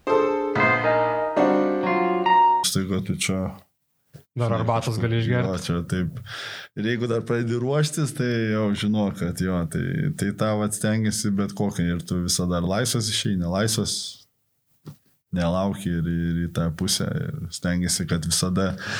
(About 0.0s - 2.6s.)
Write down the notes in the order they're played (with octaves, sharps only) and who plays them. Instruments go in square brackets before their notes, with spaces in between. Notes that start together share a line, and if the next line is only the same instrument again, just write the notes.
[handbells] D4 G#4 [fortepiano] A4 C5
[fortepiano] A#1 [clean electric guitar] B3 C5
[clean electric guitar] D#4 [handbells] A#4 D#5 G#5
[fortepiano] G3 C4 D4 [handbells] F#4 F5 F#5
[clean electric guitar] F#3 F4
A#5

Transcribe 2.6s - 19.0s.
staiga tu čia Dar arbatos gali išgerti. čia taip. Ir jeigu dar pradedi ruoštis, tai jau žinau, kad jo, tai, tai tavo atstengiasi bet kokią ir tu visada dar laisvas išeini, laisvas, nelauki ir, ir į tą pusę ir stengiasi, kad visada,